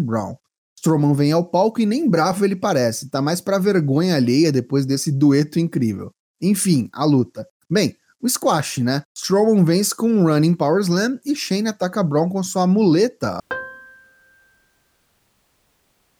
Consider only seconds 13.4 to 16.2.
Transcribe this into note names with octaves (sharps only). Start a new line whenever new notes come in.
C5 G6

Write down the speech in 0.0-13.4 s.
Braun. Strowman vem ao palco e nem bravo ele parece, tá mais pra vergonha alheia depois desse dueto incrível. Enfim, a luta. Bem, o squash, né? Strowman vence com um running power slam e Shane ataca Braun com sua muleta